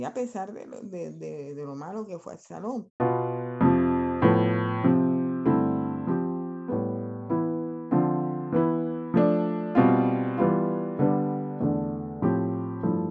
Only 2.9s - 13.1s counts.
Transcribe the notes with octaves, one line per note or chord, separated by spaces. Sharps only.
B2 B3 F4
F2 C3 F3
A2 F3 B3
C3 F3 C4
G2 D3 A3 C4 E4
F3 C4 G4
A2 G3 B3
E3 B3 E4
D3 F3 C4 F4
E3 B3 E4
F3 A3 D4
B2 G3 C4 F4
E3 G3 B3 F4
D3 G3 B3 D4
E2 D3 A3 D4
A2 F3 C4 G4
G2 F3 A3 E4